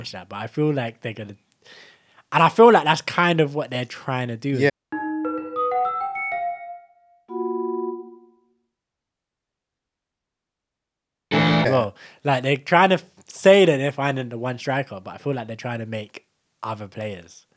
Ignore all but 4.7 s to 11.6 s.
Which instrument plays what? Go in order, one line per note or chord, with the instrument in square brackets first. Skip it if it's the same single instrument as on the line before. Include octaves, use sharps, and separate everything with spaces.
[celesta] D#4
B4
B4
D#6
F#5
E6
G5
C#7
F5
[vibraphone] A#3 F4 F#4 F#5 B5
[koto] A#2 E3 [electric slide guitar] A3 D4 A4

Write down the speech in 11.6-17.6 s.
as well. Like they're trying to say that they're finding the one striker, but I feel like they're trying to make other players.